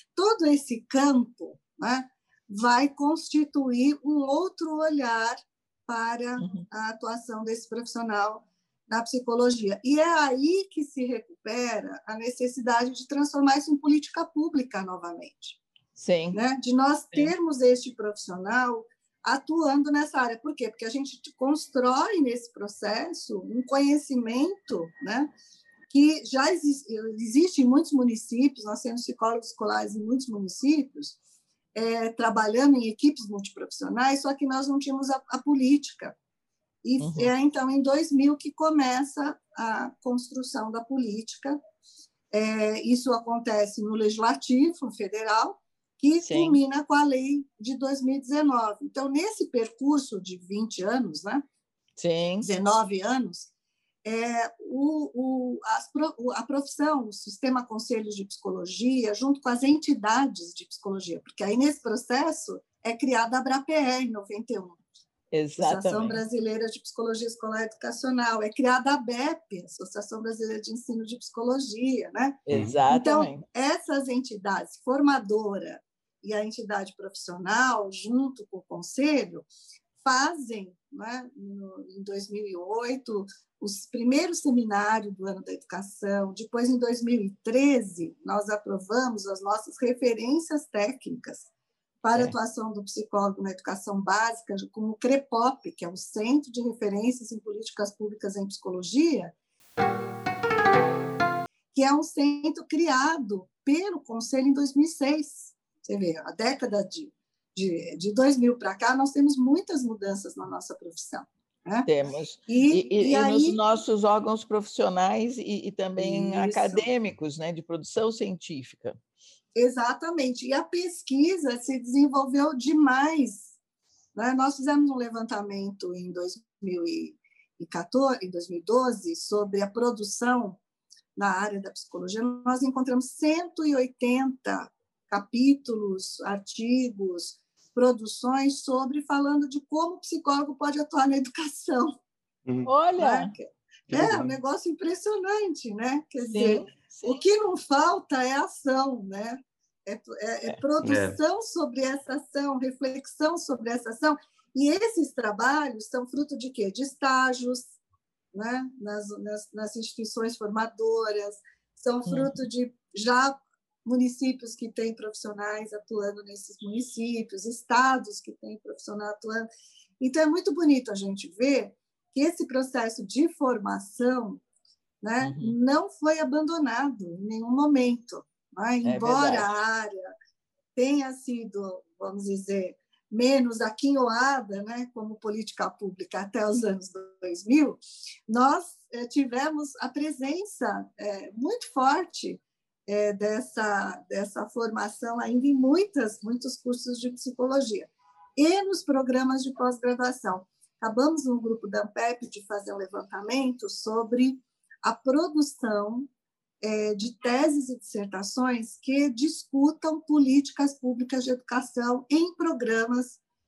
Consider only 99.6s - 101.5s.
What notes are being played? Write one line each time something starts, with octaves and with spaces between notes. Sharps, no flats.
A#2 G3 F#4
F#4
A#4
A4
G#4
G4
C3 E3 A3 F#4
F4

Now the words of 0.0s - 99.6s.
todo esse campo né, vai constituir um outro olhar para uhum. a atuação desse profissional na psicologia. E é aí que se recupera a necessidade de transformar isso em política pública novamente. Sim. Né? De nós termos Sim. este profissional atuando nessa área. Por quê? Porque a gente constrói nesse processo um conhecimento, né? Que já existe, existe em muitos municípios, nós temos psicólogos escolares em muitos municípios, é, trabalhando em equipes multiprofissionais, só que nós não tínhamos a, a política. E uhum. é então em 2000 que começa a construção da política. É, isso acontece no Legislativo Federal, que Sim. culmina com a lei de 2019. Então, nesse percurso de 20 anos, né? Sim. 19 anos, é, o, o, a, a profissão, o sistema conselhos de psicologia, junto com as entidades de psicologia, porque aí nesse processo é criada a ABRAPE em 91. Exatamente. Associação Brasileira de Psicologia Escolar Educacional. É criada a BEP, Associação Brasileira de Ensino de Psicologia, né? Exatamente. Então, essas entidades, formadora e a entidade profissional, junto com o conselho, fazem, né, no, em 2008, os primeiros seminários do ano da educação. Depois, em 2013, nós aprovamos as nossas referências técnicas para a é. atuação do psicólogo na educação básica, como o CREPOP, que é o Centro de Referências em Políticas Públicas em Psicologia,